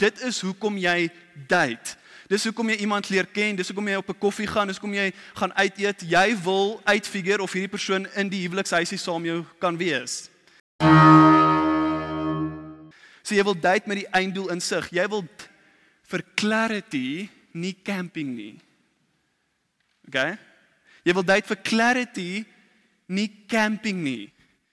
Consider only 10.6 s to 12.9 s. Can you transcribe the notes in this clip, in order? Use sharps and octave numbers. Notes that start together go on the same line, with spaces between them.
D#2 D#3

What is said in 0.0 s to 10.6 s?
Dit is hoekom jy date. Dis hoekom jy iemand leer ken, dis hoekom jy op 'n koffie gaan, dis hoekom jy gaan uit eet. Jy wil uitfigure of hierdie persoon in die huwelikshuisie saam jou kan wees.